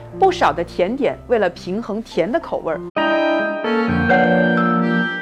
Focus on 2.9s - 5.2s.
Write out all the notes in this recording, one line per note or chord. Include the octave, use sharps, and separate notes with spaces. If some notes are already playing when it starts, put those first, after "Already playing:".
G#3 D4 E4 D#5 G5 A#5
A#3 C#4 A4
F2 D3 G5
F3 D4 B4 C#5 F#5
E6
G4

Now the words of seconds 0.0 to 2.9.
不少的甜点为了平衡甜的口味，